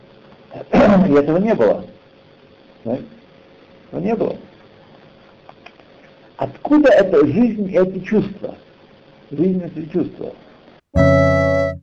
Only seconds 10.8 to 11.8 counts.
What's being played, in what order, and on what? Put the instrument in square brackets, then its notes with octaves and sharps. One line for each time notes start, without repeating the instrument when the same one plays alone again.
[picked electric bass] F2 C#3 [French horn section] C#4 B4 C#5 [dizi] E5